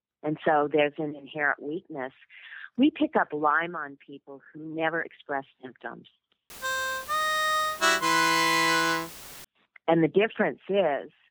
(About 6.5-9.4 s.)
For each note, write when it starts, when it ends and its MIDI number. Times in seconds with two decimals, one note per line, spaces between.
6.62 6.99 72
7.09 7.72 75
7.82 7.95 55
7.82 7.95 64
7.82 7.95 66
8.02 9.02 52
8.02 9.02 71
8.02 9.02 84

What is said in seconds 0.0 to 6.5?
And so there's an inherent weakness we pick up Lyme on people who never express symptoms.